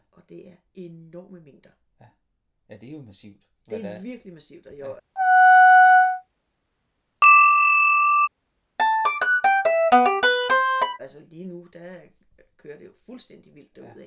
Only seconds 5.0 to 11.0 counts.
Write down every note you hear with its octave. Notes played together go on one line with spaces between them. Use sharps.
F#5
D6 E7
A5
D6
F#6
G5
E5
B3
G4
B4
C5
B5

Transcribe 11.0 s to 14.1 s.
altså lige nu, der kører det jo fuldstændig vildt derudad.